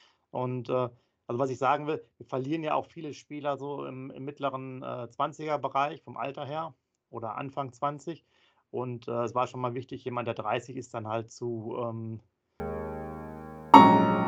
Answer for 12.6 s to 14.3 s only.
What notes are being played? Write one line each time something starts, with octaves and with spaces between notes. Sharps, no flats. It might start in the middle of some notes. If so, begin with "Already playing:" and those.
Already playing: D#2 G#3
A#1 G#2 F#3 C#4 A#5 C#6